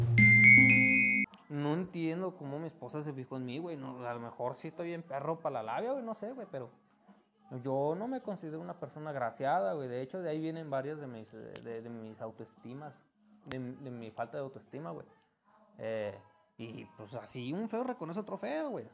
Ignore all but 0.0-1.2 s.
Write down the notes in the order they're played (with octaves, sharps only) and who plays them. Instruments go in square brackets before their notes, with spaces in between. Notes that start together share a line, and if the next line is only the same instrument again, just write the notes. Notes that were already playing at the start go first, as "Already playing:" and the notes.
Already playing: [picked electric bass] A#2
[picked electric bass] G#3 [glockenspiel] C7
[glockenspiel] C#7
[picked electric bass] C4
[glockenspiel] D#7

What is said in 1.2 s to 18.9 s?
no entiendo cómo mi esposa se fijó en mí, güey, no, a lo mejor sí estoy en perro para la labia, güey, no sé, güey, pero yo no me considero una persona graciada, güey, de hecho de ahí vienen varias de mis, de, mis autoestimas, de, de mi falta de autoestima, güey. Eh, y pues así un feo reconoce otro feo, güey.